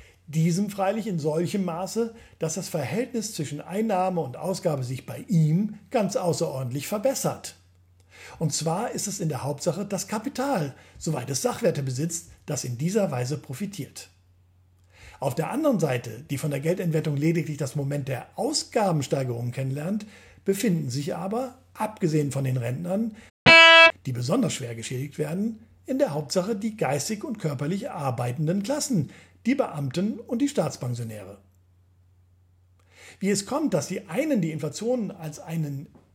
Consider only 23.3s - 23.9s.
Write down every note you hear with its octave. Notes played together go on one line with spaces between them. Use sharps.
E4